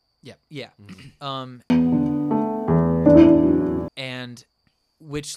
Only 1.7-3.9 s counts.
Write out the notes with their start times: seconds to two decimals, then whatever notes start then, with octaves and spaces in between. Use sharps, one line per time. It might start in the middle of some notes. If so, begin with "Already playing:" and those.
Already playing: E2 B3
1.92 D3
2.31 A3
2.68 E2
3.06 E2 D4
3.15 E4
3.23 D4
3.43 F#3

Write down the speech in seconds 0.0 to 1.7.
Yep. yeah um